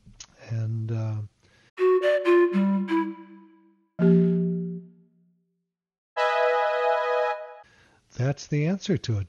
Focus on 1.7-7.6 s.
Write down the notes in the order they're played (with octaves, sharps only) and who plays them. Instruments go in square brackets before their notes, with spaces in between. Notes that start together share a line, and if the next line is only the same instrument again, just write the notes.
[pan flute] F#4
D5
F4
G3
E4
[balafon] F3 A#3 G4
[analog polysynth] B4 D#5 E5 G#5